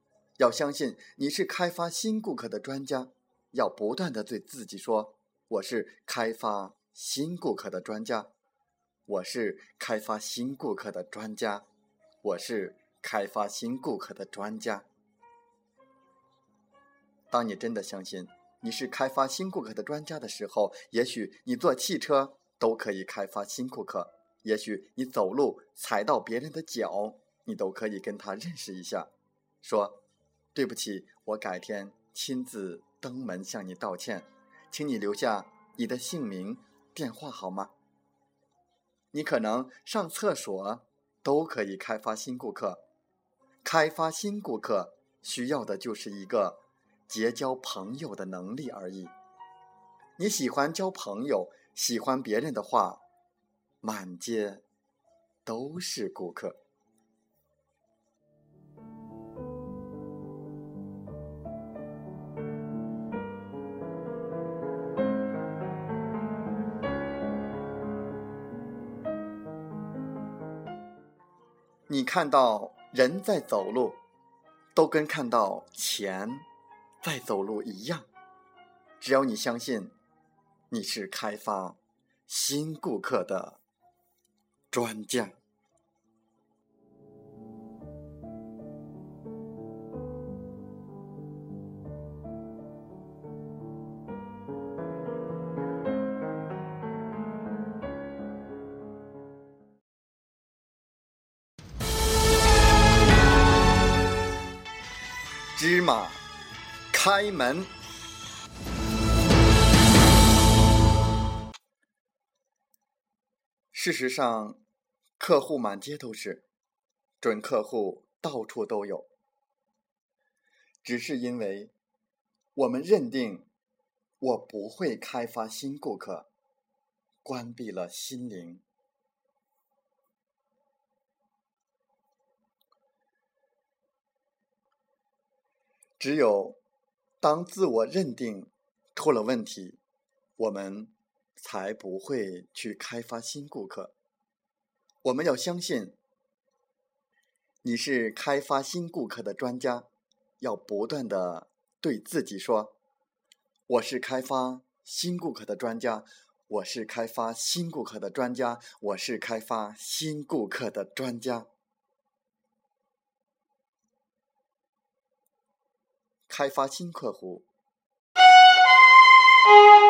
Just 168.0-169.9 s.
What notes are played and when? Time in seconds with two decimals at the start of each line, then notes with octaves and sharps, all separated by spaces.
168.17 F#5
168.67 C6
169.48 G#4